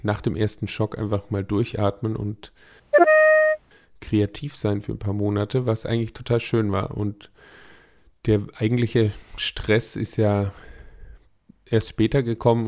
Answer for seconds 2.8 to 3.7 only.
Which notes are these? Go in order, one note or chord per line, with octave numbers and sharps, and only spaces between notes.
D5
F4
D#5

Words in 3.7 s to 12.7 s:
kreativ sein für ein paar Monate, was eigentlich total schön war. Und der eigentliche Stress ist ja erst später gekommen